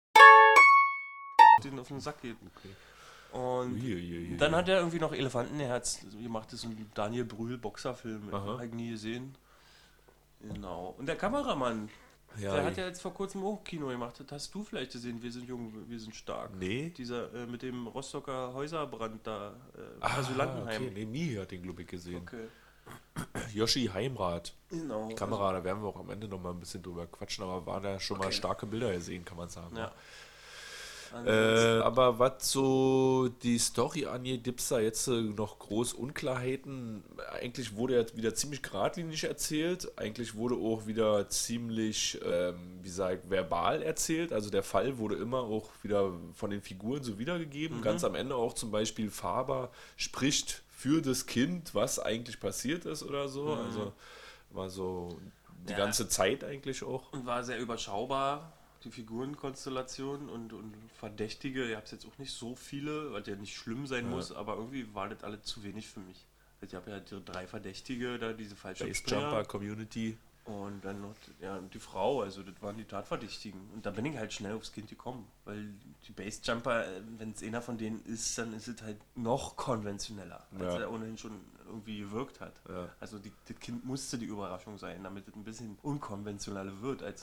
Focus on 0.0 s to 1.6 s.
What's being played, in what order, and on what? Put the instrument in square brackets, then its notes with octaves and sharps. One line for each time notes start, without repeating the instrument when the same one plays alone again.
[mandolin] A4 C#5
C#6
A5 A#5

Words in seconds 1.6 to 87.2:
auf, den, auf den Sack geht. Okay. Und Uiuiui. Dann hat er irgendwie noch Elefantenherz gemacht. Das ist ein Daniel Brühl Boxerfilm. Aha. Habe ich nie gesehen. Genau. Und der Kameramann, Ja, der hat ja jetzt vor kurzem auch Kino gemacht. Das hast du vielleicht gesehen, wir sind jung, wir sind stark. Nee. Dieser äh, mit dem Rostocker Häuserbrand da, äh, ah, Asylantenheim. Okay, nee, nie hat den, glaube ich, gesehen. Okay. Yoshi Heimrat. Genau. Kamera, da werden wir auch am Ende noch mal ein bisschen drüber quatschen, aber waren da schon okay. mal starke Bilder gesehen, kann man sagen. Ja. Äh, aber was so die Story angeht, gibt es da jetzt äh, noch groß Unklarheiten. Eigentlich wurde jetzt wieder ziemlich geradlinig erzählt. Eigentlich wurde auch wieder ziemlich, ähm, wie gesagt, verbal erzählt. Also der Fall wurde immer auch wieder von den Figuren so wiedergegeben. Mhm. Ganz am Ende auch zum Beispiel Faber spricht für das Kind, was eigentlich passiert ist oder so. Mhm. Also war so die ja. ganze Zeit eigentlich auch. Und war sehr überschaubar die Figurenkonstellation und, und Verdächtige, ihr habt jetzt auch nicht so viele, was ja nicht schlimm sein ja. muss, aber irgendwie war das alle zu wenig für mich. Ich habe ja die drei Verdächtige, da diese falsche Jumper Community. Und dann noch ja, die Frau, also das waren die Tatverdächtigen. Und da bin ich halt schnell aufs Kind gekommen, weil die Basejumper, äh, wenn es einer von denen ist, dann ist es halt noch konventioneller, als ja. er ohnehin schon irgendwie gewirkt hat. Ja. Also die, das Kind musste die Überraschung sein, damit es ein bisschen unkonventioneller wird als